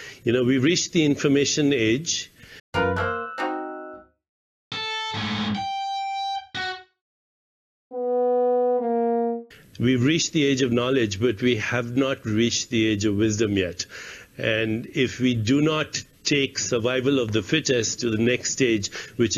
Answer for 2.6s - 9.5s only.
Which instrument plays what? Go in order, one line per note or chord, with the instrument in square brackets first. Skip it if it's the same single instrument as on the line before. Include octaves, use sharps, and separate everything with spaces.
[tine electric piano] G1 F#2 E3 [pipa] F4 A#4 B4
[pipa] A3 A#3 C5 [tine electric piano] E6 F#6
[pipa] C4 D#4 F#4
[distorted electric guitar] A4
G#2 A3
G5
F#4
[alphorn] B3
A#3